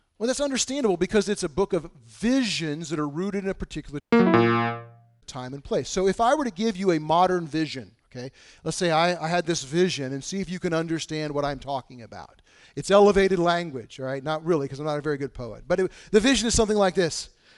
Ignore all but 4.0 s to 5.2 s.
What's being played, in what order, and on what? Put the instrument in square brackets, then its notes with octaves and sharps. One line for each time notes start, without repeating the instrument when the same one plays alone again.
[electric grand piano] A#3
F#3
E4
A#2